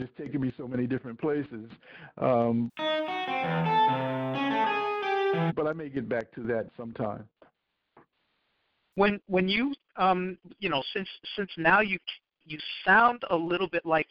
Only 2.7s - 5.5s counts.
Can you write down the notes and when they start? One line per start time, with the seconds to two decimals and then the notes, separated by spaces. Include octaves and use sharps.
2.79 D#4
3.08 F#4
3.28 C4
3.43 E2
3.66 A4
3.88 C3
4.35 C#4
4.50 A3
4.66 G#4
5.03 G4
5.33 E3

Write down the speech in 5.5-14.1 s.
but I may get back to that sometime. When when you um, you know since since now you you sound a little bit like